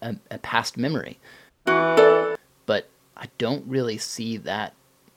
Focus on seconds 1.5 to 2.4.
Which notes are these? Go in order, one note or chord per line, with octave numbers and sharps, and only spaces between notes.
E3 F#4
A4 D5